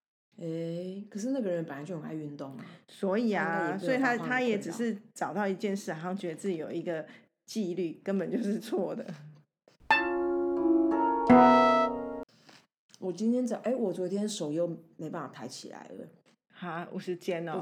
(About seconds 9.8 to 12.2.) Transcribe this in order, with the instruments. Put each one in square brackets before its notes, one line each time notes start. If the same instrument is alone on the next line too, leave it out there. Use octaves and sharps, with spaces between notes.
[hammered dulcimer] C#4 F4 [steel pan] A5
[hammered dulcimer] E3
C#4 A4 A#4
[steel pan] B3 [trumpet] E5 [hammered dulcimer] F5 A#5
[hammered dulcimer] D#5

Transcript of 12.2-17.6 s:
我今天早，哎、我昨天手又没办法抬起来了。哈，我时间哦我。